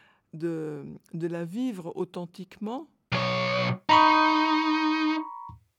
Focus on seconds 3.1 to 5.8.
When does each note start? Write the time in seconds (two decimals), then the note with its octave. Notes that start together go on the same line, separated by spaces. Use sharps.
3.12 B1 C#5
3.89 D#4 A#5 B5 C#6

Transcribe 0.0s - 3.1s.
de, de la vivre authentiquement,